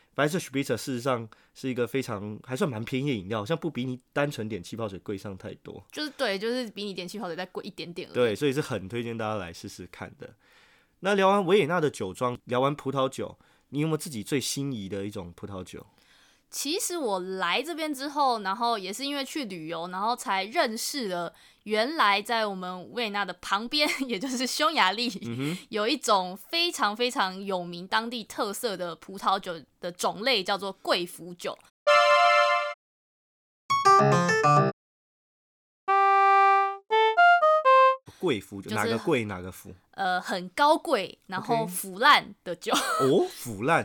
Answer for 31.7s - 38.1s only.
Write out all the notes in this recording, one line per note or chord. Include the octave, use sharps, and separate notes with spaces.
D5 F5 C6 E6
C#6
G4
C#2
F3
A4
D3
C2
G4
A4
F5
D#5
C5